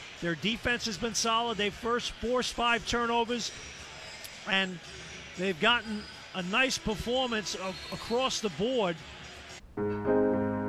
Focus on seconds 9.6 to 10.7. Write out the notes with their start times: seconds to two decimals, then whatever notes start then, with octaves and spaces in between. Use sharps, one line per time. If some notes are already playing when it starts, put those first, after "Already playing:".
9.77 G#2
10.05 G#3 C4 D#4
10.33 G#2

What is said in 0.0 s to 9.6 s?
Their defense has been solid. They've first forced five turnovers, and they've gotten a nice performance of, across the board